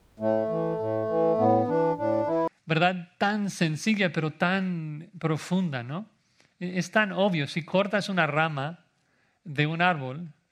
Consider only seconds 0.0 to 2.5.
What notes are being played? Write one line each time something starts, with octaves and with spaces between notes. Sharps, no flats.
A2 A3
E3
A2
E3
A2 B3
E3 D4
A2 D4
E3 E4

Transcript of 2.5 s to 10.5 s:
verdad tan sencilla pero tan profunda, ¿no? Es tan obvio, si cortas una rama de un árbol,